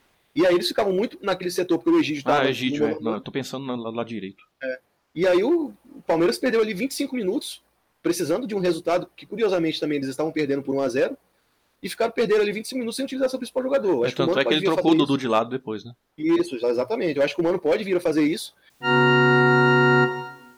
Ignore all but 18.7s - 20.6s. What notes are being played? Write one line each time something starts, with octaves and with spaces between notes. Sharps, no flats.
C#3 B3 F#4 A#5 F6